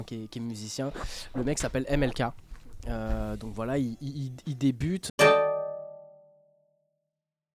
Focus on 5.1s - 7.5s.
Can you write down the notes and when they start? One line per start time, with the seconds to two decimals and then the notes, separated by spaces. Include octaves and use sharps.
5.19 D5 D#5 G5 A5